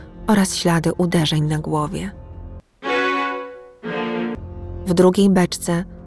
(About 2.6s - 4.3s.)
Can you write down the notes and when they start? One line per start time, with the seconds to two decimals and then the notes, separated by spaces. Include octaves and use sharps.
2.83 C#4 F#4 B4
3.84 D3 F3 A#3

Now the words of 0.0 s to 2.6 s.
oraz ślady uderzeń na głowie.